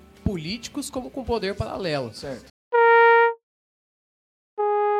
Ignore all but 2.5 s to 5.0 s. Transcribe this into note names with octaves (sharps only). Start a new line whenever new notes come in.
A#4
G#4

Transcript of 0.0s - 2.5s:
políticos como com poder paralelo, Certo.